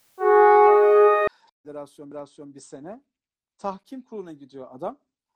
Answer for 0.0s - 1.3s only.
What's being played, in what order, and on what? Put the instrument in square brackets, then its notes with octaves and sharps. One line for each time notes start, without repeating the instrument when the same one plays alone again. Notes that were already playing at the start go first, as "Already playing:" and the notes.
[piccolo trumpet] F#4 [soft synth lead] G#4
[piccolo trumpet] D#5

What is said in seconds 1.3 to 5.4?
Federasyon, federasyon bir sene. Tahkim kuruluna gidiyor adam,